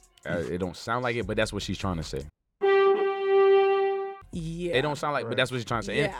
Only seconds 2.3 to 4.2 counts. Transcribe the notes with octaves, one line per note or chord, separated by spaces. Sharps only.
G4
G4